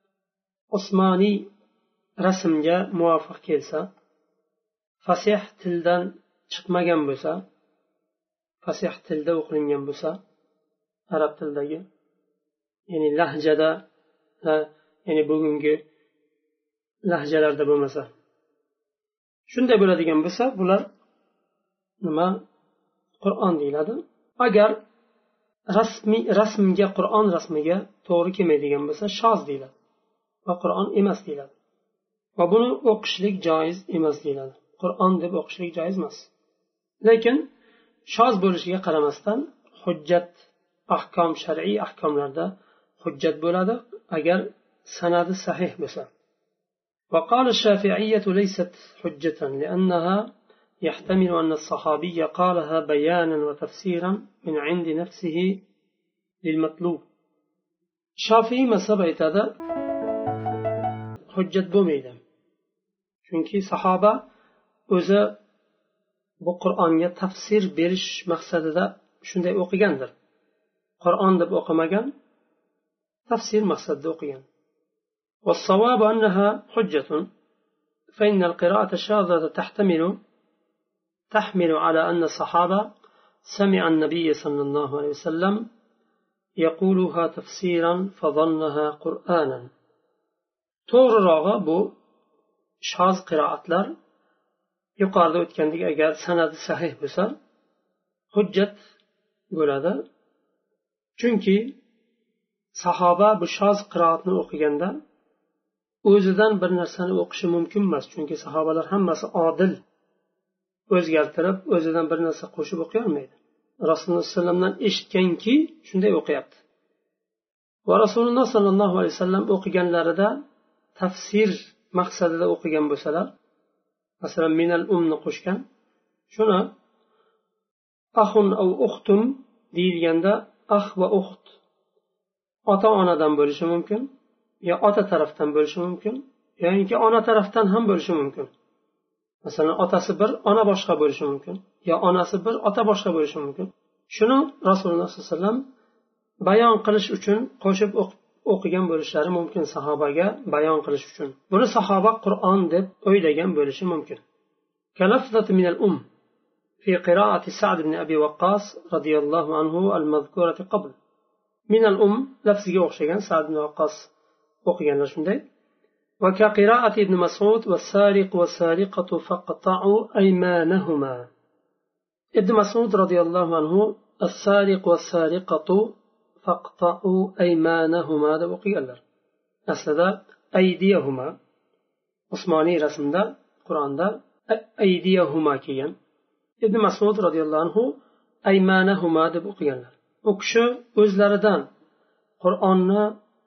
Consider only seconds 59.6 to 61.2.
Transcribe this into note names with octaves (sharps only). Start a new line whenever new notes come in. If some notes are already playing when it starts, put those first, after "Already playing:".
Already playing: E4
E5
C#4
E5
A3
E5
A2 F#5
F#5
A3
E5
A3
F#5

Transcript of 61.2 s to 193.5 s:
hujjat bo'lmaydi chunki sahoba o'zi bu qur'onga tafsir berish maqsadida shunday o'qigandir qur'on deb o'qimagan tafsir maqsadida o'qigan والصواب أنها حجة فإن القراءة الشاذة تحتمل تحمل على أن الصحابة سمع النبي صلى الله عليه وسلم يقولها تفسيرا فظنها قرآنا to'g'rirog'i bu shoz qiroatlar yuqorida o'tgandek agar sanadi sahih bo'lsa hujjat bo'ladi chunki sahoba bu shoz qiroatni o'qiganda o'zidan bir narsani o'qishi mumkin emas chunki sahobalar hammasi odil o'zgartirib o'zidan bir narsa qo'shib o'qiy olmaydi rasululloh alayhivasallamdan eshitganki shunday o'qiyapti. Va rasululloh sollallohu alayhi vasallam o'qiganlarida tafsir maqsadida o'qigan bo'lsalar masalan minal umni qo'shgan shuni ahun av uxtum deyilganda ah va uxt ota onadan bo'lishi mumkin yo ota tarafdan bo'lishi mumkin yoinki ona tarafdan ham bo'lishi mumkin. masalan otasi bir ona boshqa bo'lishi mumkin yo onasi bir ota boshqa bo'lishi mumkin shuni rasululloh sollallohu alayhi vasallam bayon qilish uchun qo'shib o'qigan bo'lishlari mumkin sahobaga bayon qilish uchun buni sahoba qur'on deb o'ylagan bo'lishi mumkin في قراءة سعد بن أبي وقاص رضي الله عنه المذكورة قبل من الأم لفظه أخشيغان سعد بن وقاص أخيغان شندي وكقراءة ابن مسعود والسارق والسارقة فاقطعوا أيمانهما ابن مسعود رضي الله عنه السارق والسارقة فاقطعوا أيمانهما deb o'qiganlar aslida aydiyahuma usmoniy rasmda qur'onda aydiyahuma kelgan ibn masud roziyallohu anhu aymanahuma deb o'qiganlar u kishi o'zlaridan qur'onni